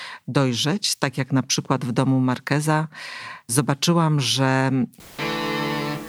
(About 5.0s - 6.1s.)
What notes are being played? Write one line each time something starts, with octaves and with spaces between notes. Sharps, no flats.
D3 E3 A3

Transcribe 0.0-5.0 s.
dojrzeć. Tak jak na przykład w domu Markeza zobaczyłam, że